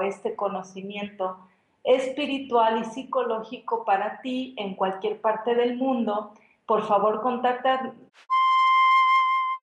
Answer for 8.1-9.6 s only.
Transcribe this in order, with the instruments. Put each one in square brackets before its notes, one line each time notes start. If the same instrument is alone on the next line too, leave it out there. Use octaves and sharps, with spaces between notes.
[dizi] C6